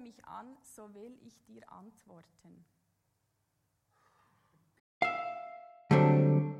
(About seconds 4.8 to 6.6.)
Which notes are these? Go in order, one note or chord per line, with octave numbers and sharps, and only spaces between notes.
E5 F5
D3 F#3 G3 A3 C4 D4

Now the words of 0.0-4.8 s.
mich an, so will ich dir antworten.